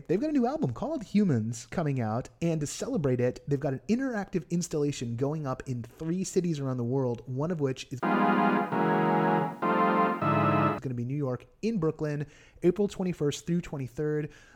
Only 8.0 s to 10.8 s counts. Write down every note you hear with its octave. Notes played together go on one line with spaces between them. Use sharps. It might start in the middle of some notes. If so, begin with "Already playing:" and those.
F3 G3 G#3 B3 D#4 F4
C#3 E3 F#3 G#3 A#3
F3 G3 A3 C4 D#4 F4
G#2 D3 F3 D#4 E4 E5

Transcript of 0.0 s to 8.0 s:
They've got a new album called Humanz coming out, and to celebrate it, they've got an interactive installation going up in three cities around the world, one of which is